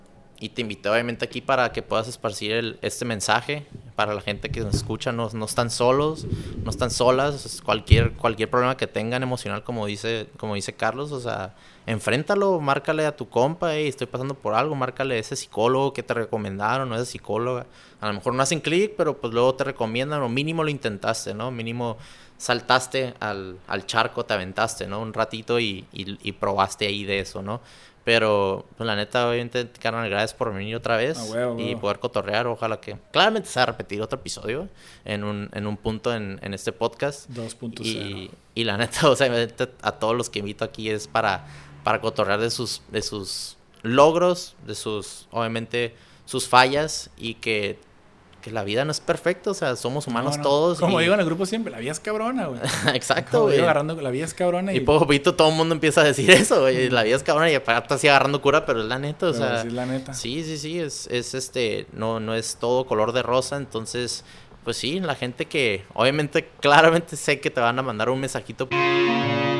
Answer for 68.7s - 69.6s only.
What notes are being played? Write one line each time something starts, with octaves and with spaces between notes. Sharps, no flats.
C#3 F4
A#3
A#2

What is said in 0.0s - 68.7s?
y te invito obviamente aquí para que puedas esparcir el, este mensaje para la gente que nos escucha. No, no están solos, no están solas. Cualquier, cualquier problema que tengan emocional, como dice, como dice Carlos, o sea, enfréntalo, márcale a tu compa, estoy pasando por algo, márcale a ese psicólogo que te recomendaron, o esa psicóloga. A lo mejor no hacen clic, pero pues luego te recomiendan, o mínimo lo intentaste, ¿no? Mínimo saltaste al, al, charco, te aventaste, ¿no? Un ratito y, y, probaste ahí de eso, ¿no? Pero, pues, la neta, obviamente, carnal, gracias por venir otra vez y poder cotorrear. Ojalá que. Claramente se va a repetir otro episodio en un, en un punto en, en este podcast. 2.0. Y, y la neta, o sea, a todos los que invito aquí es para, para cotorrear de sus, de sus logros, de sus, obviamente, sus fallas y que que la vida no es perfecta, o sea, somos humanos todos. Como digo en el grupo siempre, la vida es cabrona, güey. Exacto, güey. agarrando la vida es cabrona. Y, y poco poquito todo el mundo empieza a decir eso, güey. La vida es cabrona y aparte así agarrando cura, pero es la neta, o sea. Sí, la neta. Sí, sí, sí, es, es este, no, no es todo color de rosa, entonces, pues sí, la gente que, obviamente, claramente sé que te van a mandar un mensajito